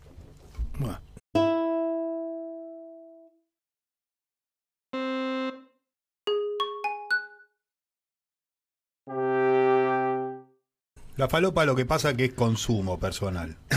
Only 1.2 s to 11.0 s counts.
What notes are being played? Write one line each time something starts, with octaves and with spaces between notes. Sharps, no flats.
E4 E5
C4
G#4
C#6
G#5
F#6
C3 G4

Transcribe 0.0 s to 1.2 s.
Bueno,